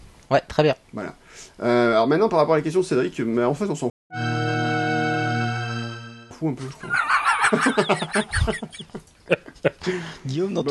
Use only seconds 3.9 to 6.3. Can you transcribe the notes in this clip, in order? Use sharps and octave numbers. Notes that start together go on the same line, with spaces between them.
A#2 D#3 F#5 E6 G6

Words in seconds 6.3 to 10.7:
fout un peu, je crois. Guillaume dans Bon.